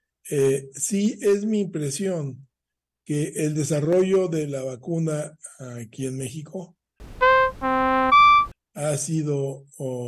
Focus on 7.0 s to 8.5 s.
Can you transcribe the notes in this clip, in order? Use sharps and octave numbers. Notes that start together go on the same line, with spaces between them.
C5
C4
D6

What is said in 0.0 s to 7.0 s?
eh, sí es mi impresión que el desarrollo de la vacuna aquí en México